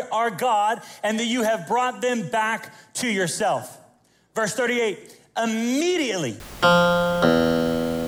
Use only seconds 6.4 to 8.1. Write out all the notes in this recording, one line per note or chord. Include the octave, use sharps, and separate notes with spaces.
F3
E2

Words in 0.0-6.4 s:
are God and that you have brought them back to yourself. Verse 38 Immediately,